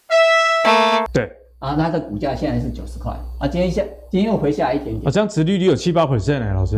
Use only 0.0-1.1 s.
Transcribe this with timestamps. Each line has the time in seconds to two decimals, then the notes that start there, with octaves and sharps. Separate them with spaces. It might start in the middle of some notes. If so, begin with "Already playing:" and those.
0.10 E5
0.64 A3 A#3